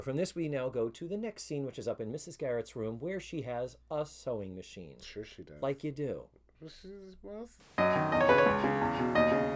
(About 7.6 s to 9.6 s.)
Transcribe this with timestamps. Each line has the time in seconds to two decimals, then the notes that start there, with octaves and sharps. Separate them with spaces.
7.78 F#2 D#5
7.95 D#3
8.12 E2 D#5
8.20 C#5
8.29 C#3 B4
8.38 C#5
8.46 C#2
8.64 C#3
8.81 E2
8.98 B2
9.15 D#2 D#5
9.32 C#3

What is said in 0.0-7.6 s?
from this we now go to the next scene, which is up in Mrs. Garrett's room, where she has a sewing machine, Sure, she does. like you do. Well, she's, what else